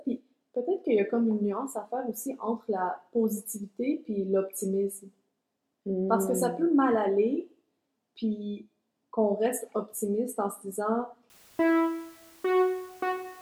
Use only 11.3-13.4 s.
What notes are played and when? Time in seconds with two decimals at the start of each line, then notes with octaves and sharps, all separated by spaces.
11.59 E4
12.44 F#4
13.02 F#4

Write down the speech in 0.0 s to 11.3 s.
Puis peut-être qu'il y a comme une nuance à faire aussi entre la positivité puis l'optimisme. Parce que ça peut mal aller, puis qu'on reste optimiste en se disant